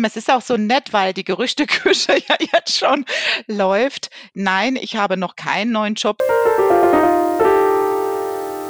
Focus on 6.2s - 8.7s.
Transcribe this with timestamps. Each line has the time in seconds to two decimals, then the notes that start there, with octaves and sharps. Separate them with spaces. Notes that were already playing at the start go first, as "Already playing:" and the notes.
Already playing: C5 D5
6.29 A#4
6.45 A4
6.58 G4
6.70 F4
6.83 F4
6.93 D#4
7.03 F4
7.40 A4
7.45 G4